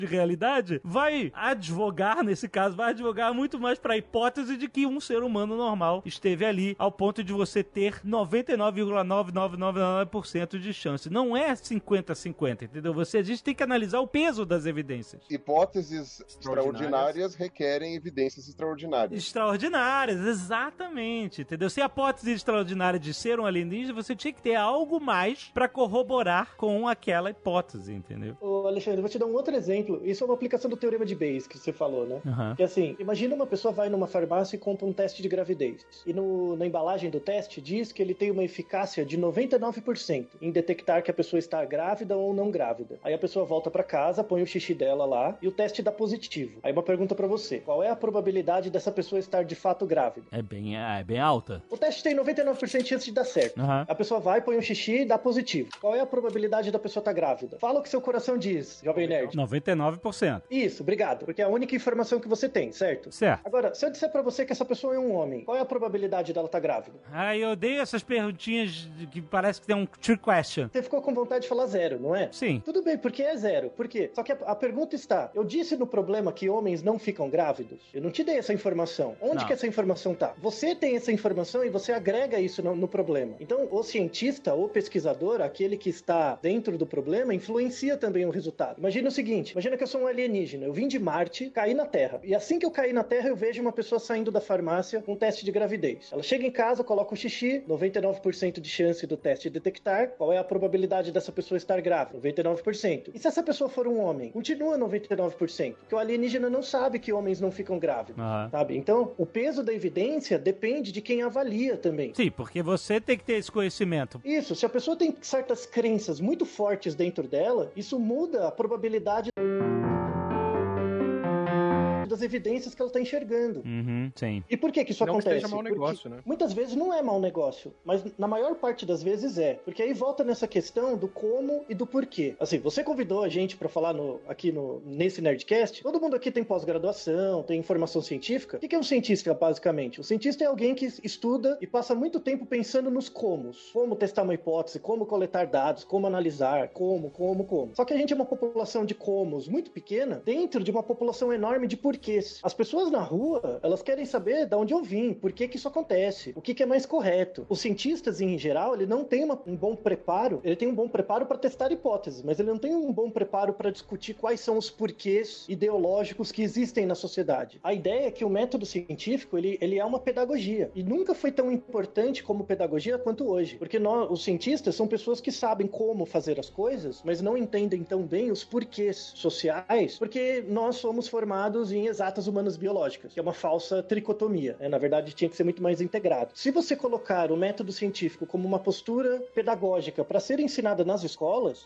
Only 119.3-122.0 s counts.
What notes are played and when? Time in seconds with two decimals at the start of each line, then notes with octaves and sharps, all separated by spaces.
119.37 G3
119.60 A#2
119.83 F1
120.07 F1
120.30 A3
120.54 G2
120.77 G3
121.00 C4
121.24 F3
121.46 F3
121.71 F2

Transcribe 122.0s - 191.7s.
das evidências que ela está enxergando. Uhum, sim. E por que que isso Não que acontece? seja mau Porque negócio, né? Muitas vezes não é mau negócio, mas na maior parte das vezes é. Porque aí volta nessa questão do como e do porquê. Assim, você convidou a gente para falar no, aqui no, nesse Nerdcast. Todo mundo aqui tem pós-graduação, tem informação científica. O que é um cientista, basicamente? O cientista é alguém que estuda e passa muito tempo pensando nos comos. Como testar uma hipótese, como coletar dados, como analisar, como, como. como, como. Só que a gente é uma população de comos muito pequena dentro de uma população enorme de porquês. As pessoas na rua, elas querem saber de onde eu vim, por que que isso acontece, o que que é mais correto. Os cientistas, em geral, ele não tem uma- um bom preparo, ele tem um bom preparo para testar hipóteses, mas ele não tem um bom preparo para discutir quais são os porquês ideológicos que existem na sociedade. A ideia é que o método científico, ele, ele é uma pedagogia, e nunca foi tão importante como pedagogia quanto hoje, porque nós, os cientistas são pessoas que sabem como fazer as coisas, mas não entendem tão bem os porquês sociais, porque nós somos formados em exatas humanas biológicas, que é uma falsa tricotomia. né? Na verdade, tinha que ser muito mais integrado. Se você colocar o método científico como uma postura pedagógica para ser ensinada nas escolas,